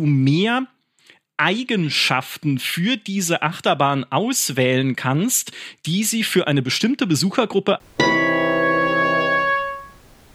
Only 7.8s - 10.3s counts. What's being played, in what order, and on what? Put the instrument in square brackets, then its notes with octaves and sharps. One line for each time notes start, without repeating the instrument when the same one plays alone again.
[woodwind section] C3 D#3 E3 [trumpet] C#5 [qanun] B5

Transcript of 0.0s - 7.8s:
du mehr Eigenschaften für diese Achterbahn auswählen kannst, die sie für eine bestimmte Besuchergruppe